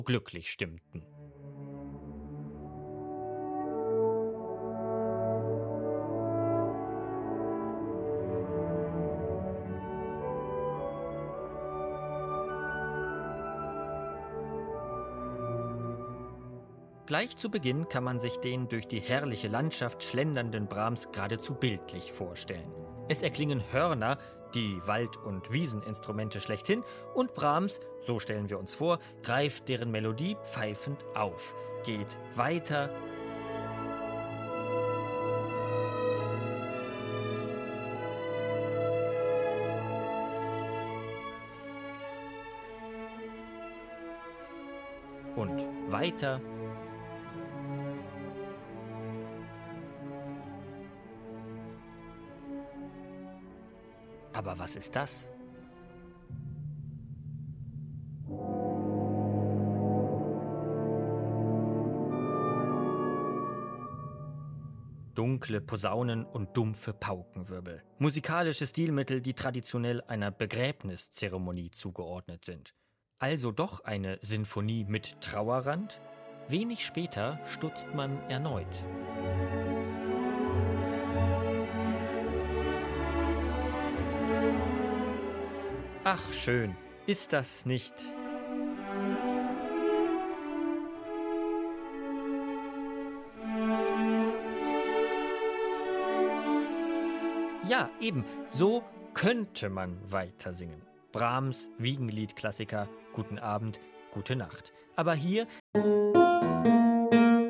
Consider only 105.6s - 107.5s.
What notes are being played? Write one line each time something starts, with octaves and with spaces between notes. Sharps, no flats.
G#3
F4
E2
A#3
A#3